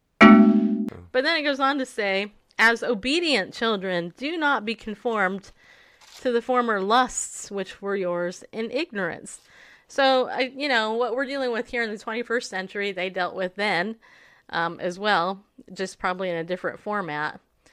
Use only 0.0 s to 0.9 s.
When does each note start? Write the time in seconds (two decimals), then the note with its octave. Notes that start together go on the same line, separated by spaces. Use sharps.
0.21 G#3 A3 B3 D4 F#4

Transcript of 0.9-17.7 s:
But then it goes on to say, as obedient children, do not be conformed to the former lusts which were yours in ignorance. So, I, you know, what we're dealing with here in the 21st century, they dealt with then um, as well, just probably in a different format.